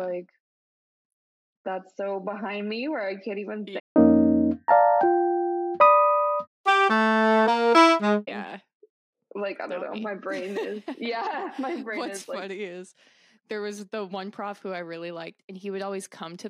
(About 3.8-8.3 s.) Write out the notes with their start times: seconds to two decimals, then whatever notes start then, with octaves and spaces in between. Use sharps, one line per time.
3.96 F2 A#3 C#4 D#4
4.68 D5 F5 A5 A#5
5.01 F4 G5
5.80 D5 B5 D#6
6.67 G4
6.90 A3
7.47 A#3
7.75 E4
8.02 G#3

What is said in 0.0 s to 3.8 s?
like, that's so behind me where I can't even think.